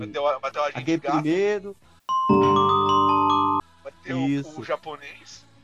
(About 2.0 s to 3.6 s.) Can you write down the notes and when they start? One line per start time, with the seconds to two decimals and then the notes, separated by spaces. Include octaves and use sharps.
2.09 C6
2.29 G2 D3 G3 A#5
2.43 C6
2.56 D6
2.69 D#6
2.86 A#5
2.89 C6
3.09 A5
3.30 D6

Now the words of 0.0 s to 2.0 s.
Vai ter o, vai ter o agente Aquele gato, primeiro.